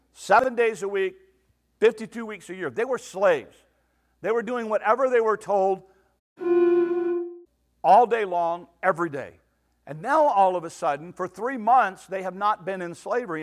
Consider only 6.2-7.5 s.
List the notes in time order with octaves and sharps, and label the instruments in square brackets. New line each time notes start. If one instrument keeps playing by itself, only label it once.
[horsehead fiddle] F4 F#4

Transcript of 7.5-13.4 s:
all day long, every day. And now, all of a sudden, for three months, they have not been in slavery.